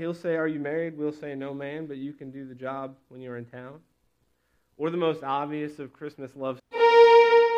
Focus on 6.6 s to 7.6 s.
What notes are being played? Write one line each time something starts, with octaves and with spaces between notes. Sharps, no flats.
A#4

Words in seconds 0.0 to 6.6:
He'll say, Are you married? We'll say, No, man, but you can do the job when you're in town. Or the most obvious of Christmas love